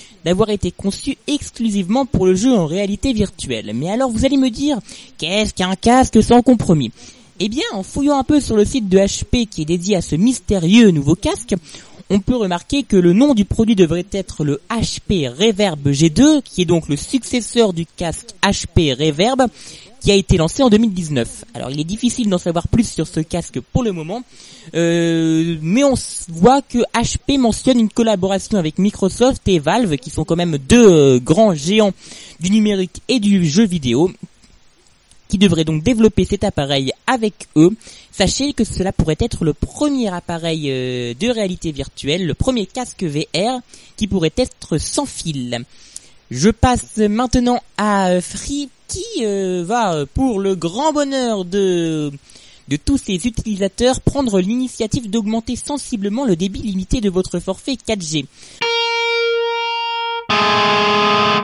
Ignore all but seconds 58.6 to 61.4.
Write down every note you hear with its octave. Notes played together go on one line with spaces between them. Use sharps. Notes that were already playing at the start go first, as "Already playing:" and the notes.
A#4
G#3 A3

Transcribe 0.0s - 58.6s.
d'avoir été conçu exclusivement pour le jeu en réalité virtuelle. Mais alors vous allez me dire, qu'est-ce qu'un casque sans compromis? Eh bien, en fouillant un peu sur le site de HP qui est dédié à ce mystérieux nouveau casque, on peut remarquer que le nom du produit devrait être le HP Reverb G2, qui est donc le successeur du casque HP Reverb, qui a été lancé en 2019. Alors il est difficile d'en savoir plus sur ce casque pour le moment, euh, mais on voit que HP mentionne une collaboration avec Microsoft et Valve, qui sont quand même deux euh, grands géants du numérique et du jeu vidéo, qui devrait donc développer cet appareil avec eux. Sachez que cela pourrait être le premier appareil euh, de réalité virtuelle, le premier casque VR qui pourrait être sans fil. Je passe maintenant à Free qui euh, va, pour le grand bonheur de de tous ses utilisateurs, prendre l'initiative d'augmenter sensiblement le débit limité de votre forfait 4G.